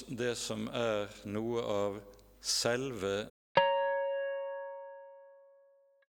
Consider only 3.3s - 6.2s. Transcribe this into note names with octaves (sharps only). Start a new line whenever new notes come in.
C#5 A#5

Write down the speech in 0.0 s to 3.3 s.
det som er noe av selve